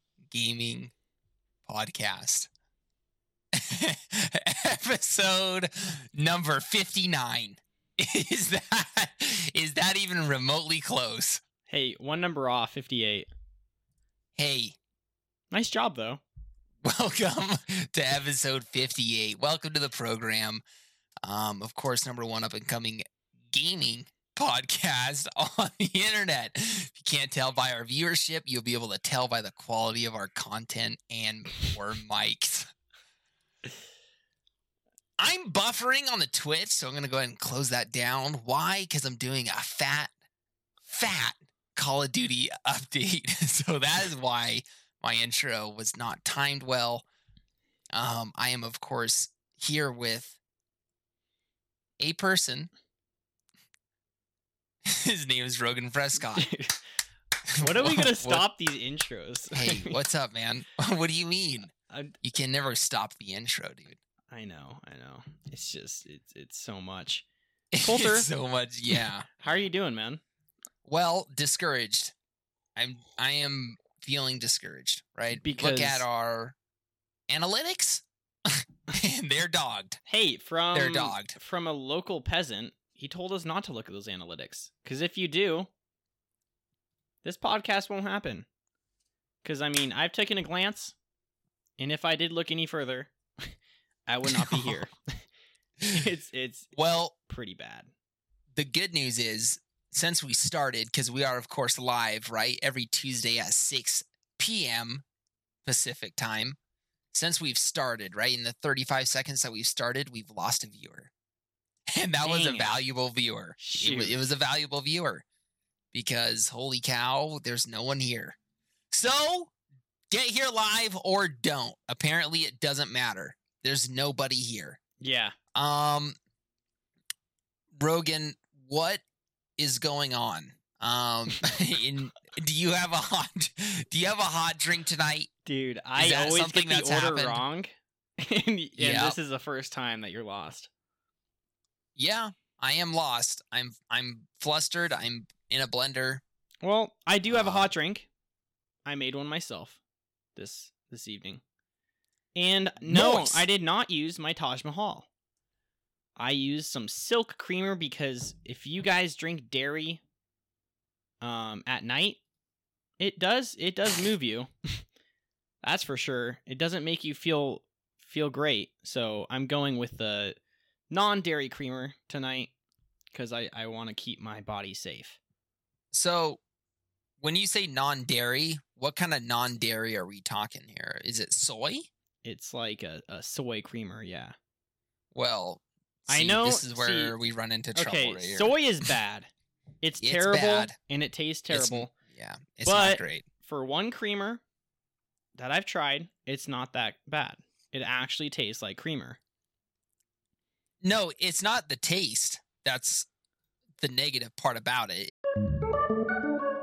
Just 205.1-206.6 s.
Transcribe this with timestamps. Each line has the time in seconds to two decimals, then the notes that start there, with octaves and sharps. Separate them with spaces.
205.24 C#5
205.36 G#2
205.48 D2
205.62 A4
205.73 D5
205.90 A3
206.09 F#5
206.23 D4
206.39 C#5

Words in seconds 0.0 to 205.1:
Gaming Podcast. Episode number 59. Is that is that even remotely close? Hey, one number off, 58. Hey, Nice job though. welcome to episode 58. Welcome to the program. Um, of course, number one up and coming gaming podcast on the internet. If you can't tell by our viewership, you'll be able to tell by the quality of our content and more mics. I'm buffering on the Twitch, so I'm going to go ahead and close that down. Why? Because I'm doing a fat, fat Call of Duty update. so that is why my intro was not timed well. Um, I am, of course, here with a person. His name is Rogan Prescott. What are we gonna What- stop these intros? Hey, what's up, man? what do you mean? I, You can never stop the intro, dude. I know, I know. It's just it's it's so much. Coulter. It's so much, yeah. How are you doing, man? Well, discouraged. I'm. I am feeling discouraged. Right. Because- look at our analytics, and they're dogged. Hey, from They're dogged. from a local peasant, he told us not to look at those analytics because if you do, this podcast won't happen. Because I mean, I've taken a glance, and if I did look any further, I would not be here. it's it's Well, pretty bad. the good news is since we started because we are of course live right every tuesday at 6 p.m pacific time. Since we've started right in the 35 seconds that we've started we've lost a viewer. And that was a it. valuable viewer. It, it was a valuable viewer because holy cow there's no one here. So get here live or don't. Apparently it doesn't matter. There's nobody here. Yeah. um, Rogan, what is going on? Um, in do you have a hot do you have a hot drink tonight? Dude, I that always something get the that's order happened? wrong. and and Yep. this is the first time that you're lost. Yeah, I am lost. I'm I'm flustered. I'm in a blender. Well, I do have a Uh, hot drink. I made one myself this this evening. And no, Nice. I did not use my Taj Mahal. I used some silk creamer because if you guys drink dairy um at night, it does it does move you. That's for sure. It doesn't make you feel feel great. So I'm going with the non-dairy creamer tonight because I, I want to keep my body safe. So, when you say non-dairy, what kind of non-dairy are we talking here? Is it soy? It's like a, a soy creamer, yeah. Well, I know- this is where see, we run into trouble Okay, right here. soy is bad. It's, It's terrible bad. and it tastes It's- terrible. yeah, it's not great. For one creamer that I've tried, it's not that bad. It actually tastes like creamer. No, it's not the taste. That's the negative part about it.